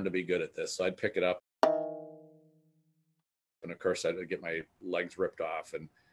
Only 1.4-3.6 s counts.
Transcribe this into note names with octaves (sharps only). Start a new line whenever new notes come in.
D#3 E3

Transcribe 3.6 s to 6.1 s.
and of course I'd get my legs ripped off and,